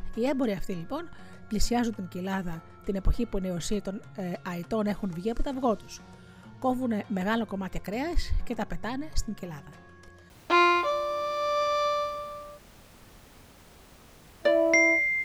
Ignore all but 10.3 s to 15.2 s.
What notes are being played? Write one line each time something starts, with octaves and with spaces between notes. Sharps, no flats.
F4
D5
E4 D5
C7